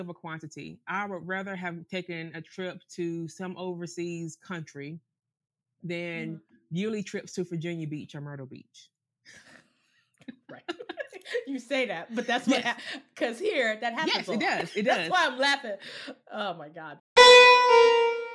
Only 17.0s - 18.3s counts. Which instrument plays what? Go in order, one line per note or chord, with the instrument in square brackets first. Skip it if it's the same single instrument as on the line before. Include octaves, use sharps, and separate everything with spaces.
[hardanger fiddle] B4
A#4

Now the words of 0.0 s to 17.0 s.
over quantity. I would rather have taken a trip to some overseas country than mm-hmm. yearly trips to Virginia Beach or Myrtle Beach. right. you say that, but that's what because yes. here that happens. Yes, it does. It does. That's why I'm laughing. Oh my God,